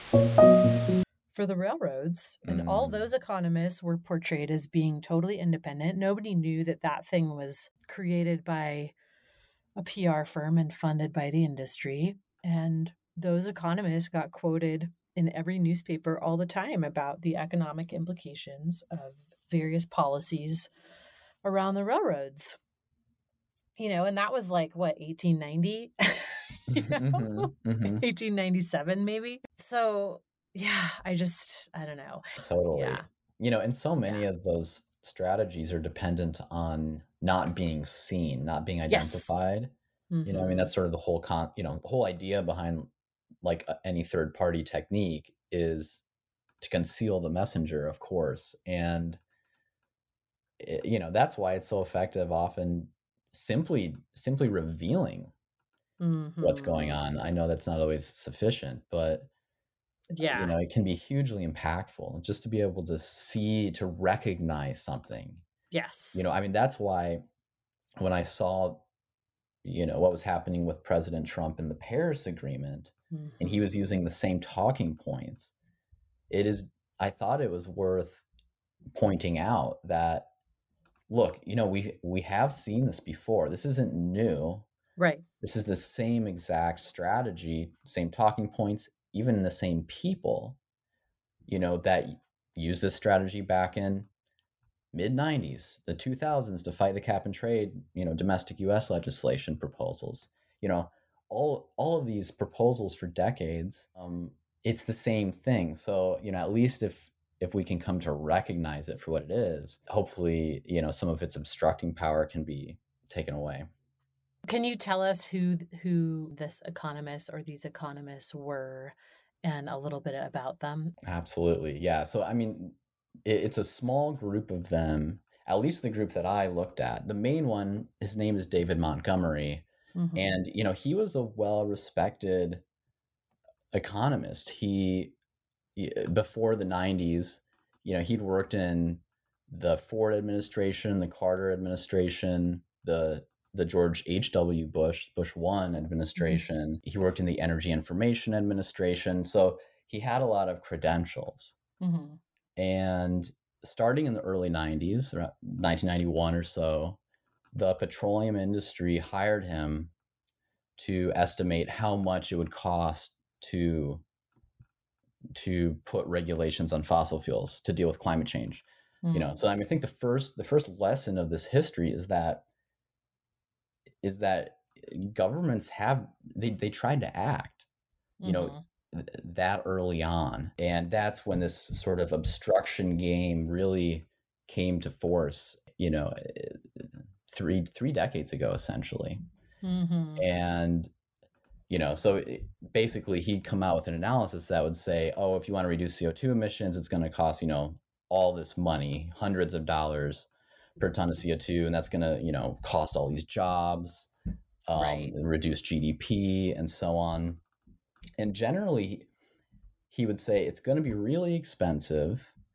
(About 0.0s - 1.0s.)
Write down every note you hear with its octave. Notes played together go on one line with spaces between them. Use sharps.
A#2 C#5
F#3 B3 D#5
A#2
F#3